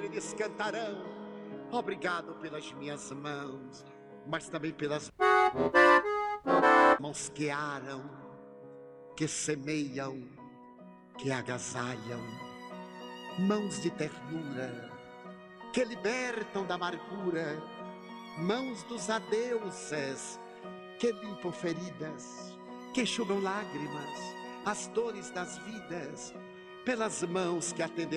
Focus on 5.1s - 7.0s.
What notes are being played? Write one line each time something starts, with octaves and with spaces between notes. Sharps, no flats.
F#4 G#4 F#5
E2 C3
D4 F4 C5 D5 A5 B5
G#4
D#3 F3 F#3 A3 C4 C#4
C4 D4 E4 F#4 A4 C5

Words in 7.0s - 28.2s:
mãos que aram, que semeiam, que agasalham. Mãos de ternura, que libertam da amargura. Mãos dos adeuses, que limpam feridas, que enxugam lágrimas, as dores das vidas pelas mãos que atendem